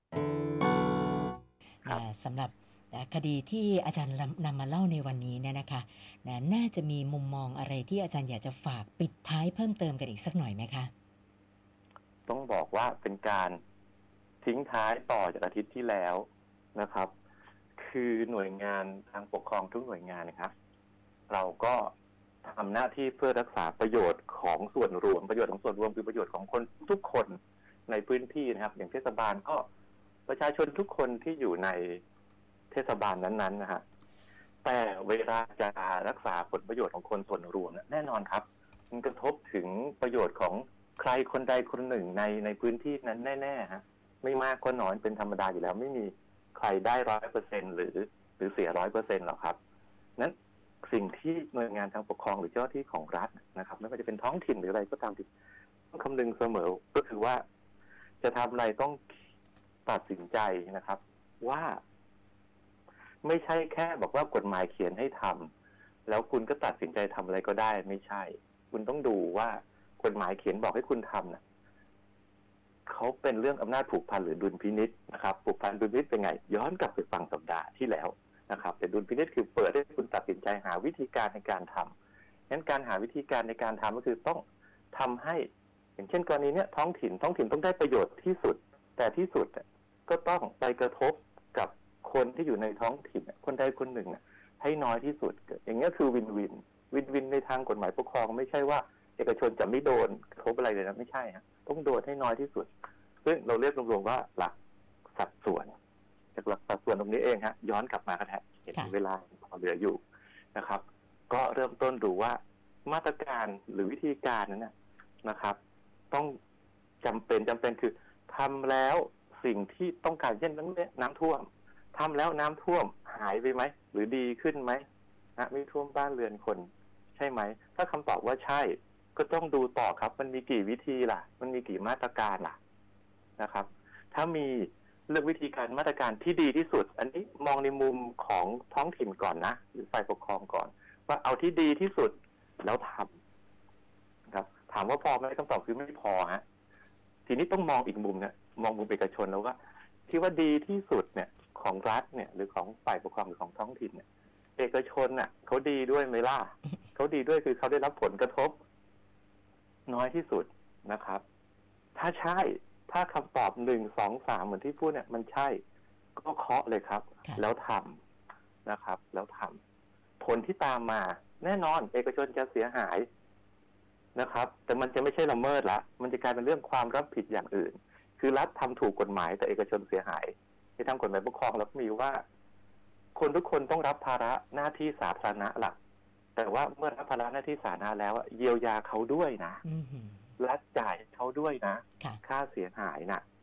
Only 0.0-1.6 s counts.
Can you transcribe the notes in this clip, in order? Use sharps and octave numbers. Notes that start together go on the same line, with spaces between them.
E2 D3
B1 F#5 A5 C#6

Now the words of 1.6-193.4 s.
ครับอ่าสำหรับอ่าคดีที่อาจารย์นำนำมาเล่าในวันนี้เนี่ยนะคะนะน่าจะมีมุมมองอะไรที่อาจารย์อยากจะฝากปิดท้ายเพิ่มเติมกันอีกสักหน่อยไหมคะต้องบอกว่าเป็นการทิ้งท้ายต่อจากอาทิตย์ที่แล้วนะครับคือหน่วยงานทางปกครองทุกหน่วยงานนะครับเราก็ทำหน้าที่เพื่อรักษาประโยชน์ของส่วนรวมประโยชน์ของส่วนรวมคือประโยชน์ของคนทุกคนในพื้นที่นะครับ อย่างเทศบาลก็ประชาชนทุกคนที่อยู่ในเทศบาลนั้นๆนะฮะแต่เวลาจะรักษาผลประโยชน์ของคนส่วนรวมเนี่ยแน่นอนครับมันกระทบถึงประโยชน์ของใครคนใดคนหนึ่งในในพื้นที่นั้นแน่ๆฮะไม่มากก็น้อยเป็นธรรมดาอยู่แล้ว ไม่มีใครได้ร้อยเปอร์เซ็นหรือหรือเสียร้อยเปอร์เซ็นหรอกครับนั้นสิ่งที่หน่วยงานทางปกครองหรือเจ้าที่ของรัฐนะครับไม่ว่าจะเป็นท้องถิ่นหรืออะไรก็ตามที่ต้องคำนึงเสมอก็คือว่าจะทำอะไรต้องตัดสินใจนะครับว่าไม่ใช่แค่บอกว่ากฎหมายเขียนให้ทำแล้วคุณก็ตัดสินใจทำอะไรก็ได้ ไม่ใช่คุณต้องดูว่ากฎหมายเขียนบอกให้คุณทำนะเขาเป็นเรื่องอำนาจผูกพันหรือดุลพินิษนะครับผูกพันดุลพินิษเป็นไง ย้อนกลับไปฟังสัปดาห์ที่แล้วนะครับ แต่ดุลพินิษคือเปิดให้คุณตัดสินใจหาวิธีการในการทำงั้นการหาวิธีการในการทำก็คือต้องทำให้อย่างเช่นกรณีเนี้ยท้องถิ่นท้องถิ่นต้องได้ประโยชน์ที่สุดแต่ที่สุดก็ต้องไปกระทบกับคนที่อยู่ในท้องถิ่นคนใดคนหนึ่งให้น้อยที่สุด อย่างเงี้ยคือวินวินวินวินในทางกฎหมายปกครองไม่ใช่ว่าเอกชนจะไม่โดนกระทบอะไรเลยนะไม่ใช่ฮะต้องโดนให้น้อยที่สุดซึ่งเราเรียกรวมๆว่าหลักสัดส่วนจากหลักสัดส่วนตรงนี้เองฮะย้อนกลับมากันแทะเห็นค่ะเวลาพอเหลืออยู่นะครับก็เริ่มต้นดูว่ามาตรการหรือวิธีการนั้นนะนะครับต้องจำเป็นจำเป็นคือทำแล้วสิ่งที่ต้องการเช่นนั้นเนี่ยน้ำท่วมทำแล้วน้ำท่วมหายไปไหมหรือดีขึ้นไหมนะไม่ท่วมบ้านเรือนคนใช่ไหมถ้าคำตอบว่าใช่ก็ต้องดูต่อครับ มันมีกี่วิธีล่ะ มันมีกี่มาตรการล่ะนะครับถ้ามีเลือกวิธีการมาตรการที่ดีที่สุด อันนี้มองในมุมของท้องถิ่นก่อนนะหรือฝ่ายปกครองก่อนว่าเอาที่ดีที่สุดแล้วทำครับ ถามว่าพอไหมคำตอบคือไม่พอฮะทีนี้ต้องมองอีกมุมเนี่ย มองมุมเอกชนแล้วว่าที่ว่าดีที่สุดเนี่ยของรัฐเนี่ย หรือของฝ่ายปกครองหรือของท้องถิ่นเนี่ยเอกชนน่ะเขาดีด้วยไหมล่ะเขาดีด้วยคือเขาได้รับผลกระทบน้อยที่สุดนะครับถ้าใช่ถ้าคำตอบหนึ่งสองสามเหมือนที่พูดเนี่ย มันใช่ก็เคาะเลยครับค่ะแล้วทำนะครับ แล้วทำผลที่ตามมาแน่นอนเอกชนจะเสียหายนะครับ แต่มันจะไม่ใช่ละเมิดละมันจะกลายเป็นเรื่องความรับผิดอย่างอื่นคือรัฐทำถูกกฎหมายแต่เอกชนเสียหายที่ทางกฎหมายปกครองเราก็มีว่าคนทุกคนต้องรับภาระหน้าที่สาธารณะหลักแต่ว่าเมื่อรับภาระหน้าที่สาธารณะแล้วอะเยียวยาเขาด้วยนะอือหือรัฐจ่ายเขาด้วยนะค่ะค่าเสียหายนะ